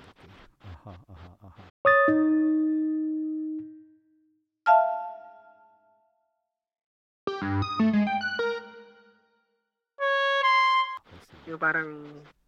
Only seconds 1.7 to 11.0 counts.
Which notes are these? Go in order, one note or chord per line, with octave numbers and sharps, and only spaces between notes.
C#5 D#6 A6
D#4
E5 F5 A5 F6
G4
G2
D#6
A3
G#3
G5
F#6
A#4
C#5
C6